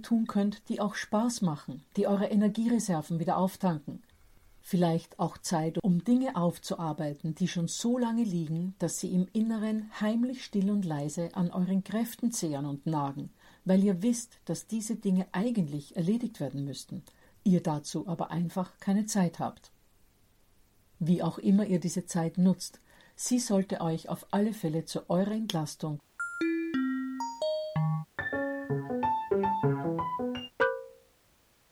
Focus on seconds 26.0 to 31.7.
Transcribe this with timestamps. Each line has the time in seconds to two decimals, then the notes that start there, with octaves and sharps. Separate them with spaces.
26.20 F6
26.41 E4
26.74 C4
27.20 A#5
27.42 D#5
27.76 D#3
28.19 A6
28.33 C#4
28.70 C#3
28.90 B3
29.03 A5
29.31 G3
29.43 A5
29.63 C#3
29.84 E3
29.99 B5
30.19 B3
30.35 F7
30.60 A#4 C5 B5 D6 F#6 G6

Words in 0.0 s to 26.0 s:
tun könnt, die auch Spaß machen, die eure Energiereserven wieder auftanken, vielleicht auch Zeit, um Dinge aufzuarbeiten, die schon so lange liegen, dass sie im Inneren heimlich still und leise an euren Kräften zehren und nagen, weil ihr wisst, dass diese Dinge eigentlich erledigt werden müssten, ihr dazu aber einfach keine Zeit habt. Wie auch immer ihr diese Zeit nutzt, sie sollte euch auf alle Fälle zu eurer Entlastung